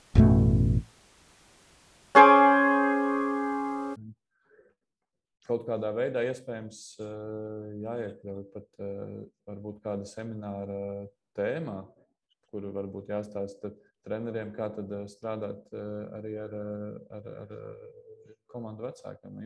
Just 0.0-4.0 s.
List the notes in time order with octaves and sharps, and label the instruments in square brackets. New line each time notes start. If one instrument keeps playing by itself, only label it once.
[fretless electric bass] A1 F#2 B2 A3
[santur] C#4 G#4 C5 D6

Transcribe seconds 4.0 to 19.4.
un kaut kādā veidā iespējams eh, jāiekļauj pat varbūt kāda semināra tēmā, kuru varbūt jāstāsta treneriem, kā tad strādāt arī ar, ar, ar komandu vecākiem,